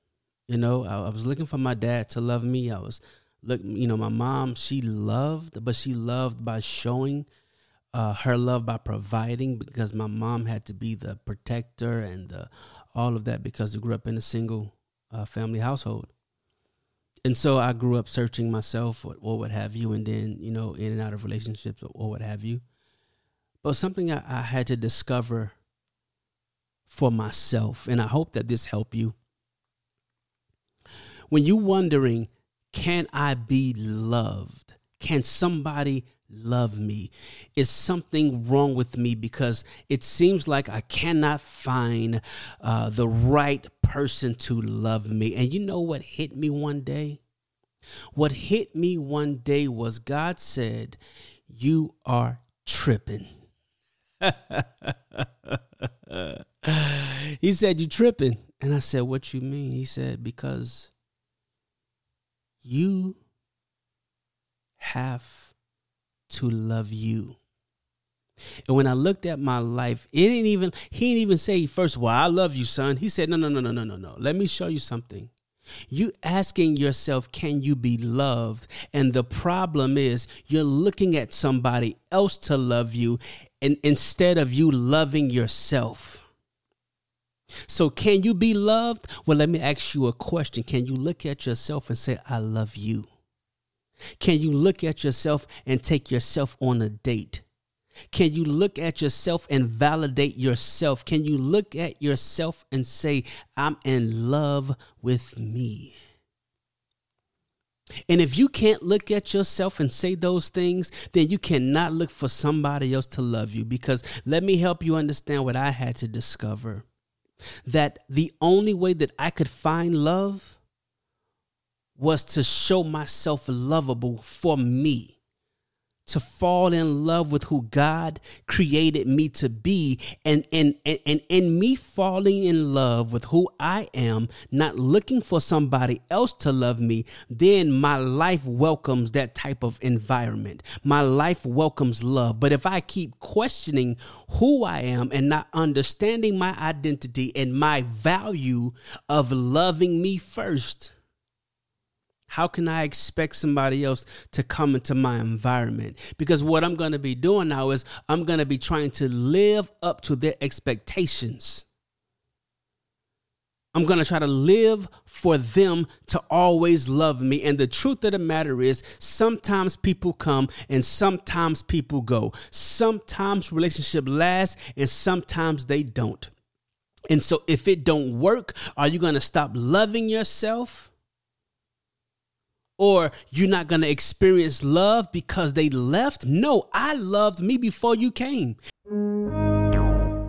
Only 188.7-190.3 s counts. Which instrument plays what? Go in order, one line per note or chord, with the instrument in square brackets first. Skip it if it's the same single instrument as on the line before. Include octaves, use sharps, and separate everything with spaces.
[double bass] G#3
G#1 D#4
[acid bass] G1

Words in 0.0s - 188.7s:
You know, I, I, was looking for my dad to love me. I was look, you know, my mom, she loved, but she loved by showing uh, her love by providing because my mom had to be the protector and the, all of that because we grew up in a single uh, family household. And so I grew up searching myself or, or what have you, and then, you know, in and out of relationships or, or what have you but something I, I had to discover for myself. And I hope that this help you. When you wondering, can I be loved? Can somebody love me? Is something wrong with me because it seems like I cannot find uh, the right person to love me? And you know what hit me one day? What hit me one day was God said, You are tripping. he said, You tripping. And I said, What you mean? He said, Because you have to love you. And when I looked at my life, it didn't even, he didn't even say, first of all, I love you, son. He said, no, no, no, no, no, no, no. Let me show you something. You asking yourself, can you be loved? And the problem is you're looking at somebody else to love you and instead of you loving yourself. So, can you be loved? Well, let me ask you a question. Can you look at yourself and say, I love you? Can you look at yourself and take yourself on a date Can you look at yourself and validate yourself? Can you look at yourself and say, I'm in love with me? And if you can't look at yourself and say those things, then you cannot look for somebody else to love you. Because let me help you understand what I had to discover that the only way that I could find love was to show myself lovable for me to fall in love with who God created me to be and and and, and in me falling in love with who I am not looking for somebody else to love me then my life welcomes that type of environment. My life welcomes love. But if I keep questioning who I am and not understanding my identity and my value of loving me first how can I expect somebody else to come into my environment? Because what I'm going to be doing now is I'm going to be trying to live up to their expectations. I'm going to try to live for them to always love me. And the truth of the matter is, sometimes people come and sometimes people go. Sometimes relationship lasts and sometimes they don't. And so if it don't work, are you going to stop loving yourself? Or you're not going to experience love because they left. No, I loved me before you came.